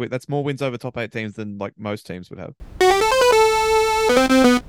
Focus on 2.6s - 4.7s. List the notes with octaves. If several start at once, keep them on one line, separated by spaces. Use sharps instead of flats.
F#4
G4
A4
C5
B4
A4
B3
C4
C4
B3